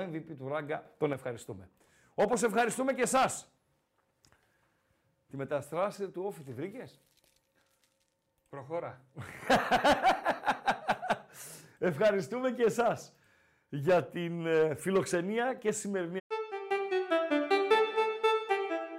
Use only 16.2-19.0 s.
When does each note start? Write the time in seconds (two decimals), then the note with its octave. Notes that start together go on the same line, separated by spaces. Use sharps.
16.31 A4
16.52 G4
16.71 G4
16.91 F#4
17.11 E4
17.31 D4
17.51 G4
17.71 A4
17.97 A4
18.24 A4
18.50 G4
18.70 E4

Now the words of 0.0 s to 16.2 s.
MVP του Ράγκα. Τον ευχαριστούμε. Όπως ευχαριστούμε και εσάς. Τη μεταστράση του όφη τη βρήκες; Προχώρα. Ευχαριστούμε και εσάς για την ε, φιλοξενία και σημερινή